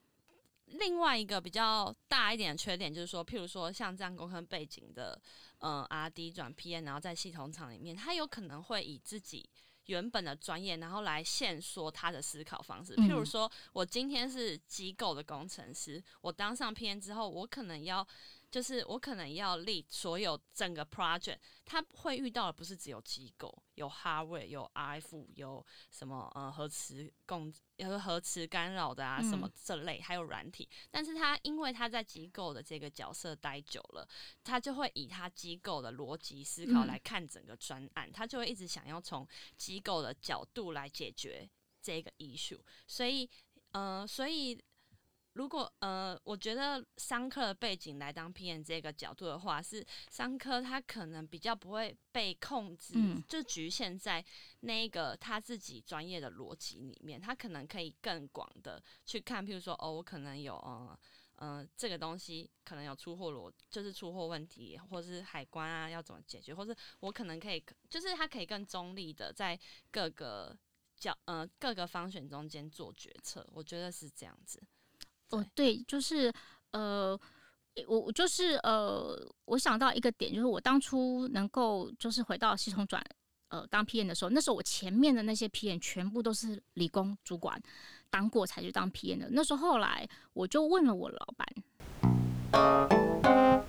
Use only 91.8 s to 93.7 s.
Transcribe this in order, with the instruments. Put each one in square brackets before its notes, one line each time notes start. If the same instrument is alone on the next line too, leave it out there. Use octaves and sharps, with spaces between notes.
[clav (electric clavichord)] B1
[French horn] C#3 [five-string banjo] A3 A#3 D#5
[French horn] E3 [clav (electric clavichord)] G3 A3 E4 [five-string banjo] A5
[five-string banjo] G#3 [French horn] C4 [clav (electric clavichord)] C#4 F#5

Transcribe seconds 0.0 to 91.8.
另外一个比较大一点的缺点就是说，譬如说像这样工科背景的，呃，R D 转 P N，然后在系统厂里面，他有可能会以自己 原本的专业，然后来限缩他的思考方式。譬如说，我今天是机构的工程师，我当上 P N 之后，我可能要。就是我可能要立所有整个 project，他会遇到的不是只有机构，有 hardware，有 iF，有什么呃核磁共，有核磁干扰的啊，什么这类，还有软体。但是他因为他在机构的这个角色待久了，他就会以他机构的逻辑思考来看整个专案，他就会一直想要从机构的角度来解决 这个 issue。所以，呃，所以。如果呃，我觉得商科的背景来当 PM 这个角度的话，是商科他可能比较不会被控制，就局限在那个他自己专业的逻辑里面，他可能可以更广的去看，譬如说，哦，我可能有呃呃这个东西可能有出货逻，就是出货问题，或是海关啊要怎么解决，或是我可能可以，就是他可以更中立的在各个角呃各个方选中间做决策，我觉得是这样子。哦，对，就是呃，我我就是呃，我想到一个点，就是我当初能够就是回到系统转 呃当 PM 的时候，那时候我前面的那些 PM 全部都是理工主管 当过才去当 PM 的。那时候后来我就问了我老板，